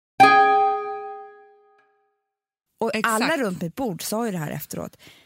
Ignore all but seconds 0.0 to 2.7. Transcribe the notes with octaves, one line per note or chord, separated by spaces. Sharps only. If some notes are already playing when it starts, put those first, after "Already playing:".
G#4 G5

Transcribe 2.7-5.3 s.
Och Exakt. alla runt mitt bord sa ju det här efteråt.